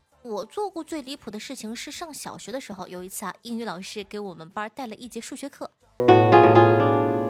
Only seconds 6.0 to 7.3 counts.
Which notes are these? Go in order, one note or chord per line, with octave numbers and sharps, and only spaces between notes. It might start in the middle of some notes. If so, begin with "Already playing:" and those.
Already playing: B2
A2 F#4
F4 G#4
A2
F4 G#4
D4